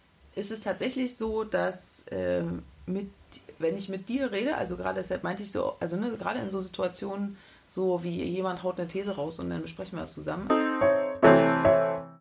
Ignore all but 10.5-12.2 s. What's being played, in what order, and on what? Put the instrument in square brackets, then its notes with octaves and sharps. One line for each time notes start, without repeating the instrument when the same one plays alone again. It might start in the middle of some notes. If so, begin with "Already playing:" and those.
Already playing: [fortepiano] C4 D#4 A4 D#5
[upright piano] C#5 E5
[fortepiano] C3 E3 A3 C4 [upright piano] C#5 E5
[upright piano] C#5 E5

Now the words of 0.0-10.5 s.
ist es tatsächlich so, dass ähm, mit, wenn ich mit dir rede, also gerade deshalb meinte ich so, also ne, gerade in so Situationen, so wie jemand haut eine These raus und dann besprechen wir das zusammen.